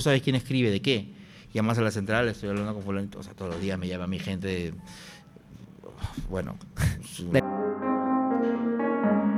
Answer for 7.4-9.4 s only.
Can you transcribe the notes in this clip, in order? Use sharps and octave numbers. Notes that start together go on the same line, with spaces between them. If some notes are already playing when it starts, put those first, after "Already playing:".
Already playing: G2 C4
G#3
C4
C4
A#3
A#3
C#4
G#2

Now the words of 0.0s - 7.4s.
sabes quién escribe de qué. Llamas a la central, estoy hablando con fulanito, o sea, todos los días me llama mi gente bueno. De